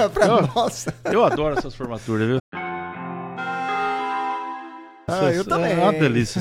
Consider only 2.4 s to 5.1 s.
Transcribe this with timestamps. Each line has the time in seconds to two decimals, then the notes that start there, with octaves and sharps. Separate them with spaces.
2.53 F2 F3 F#5
2.93 A2 C3 F3
3.38 C4 A#4
3.69 G#4 A#4
3.99 E4